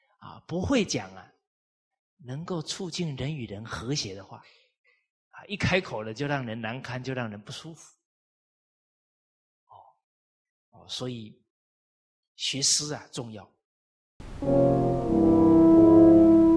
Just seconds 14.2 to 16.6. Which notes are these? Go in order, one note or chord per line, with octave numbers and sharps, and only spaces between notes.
C3 F3 A#3 C#4
G2 E3 G3 A#3 E4
G#2 F3 G#3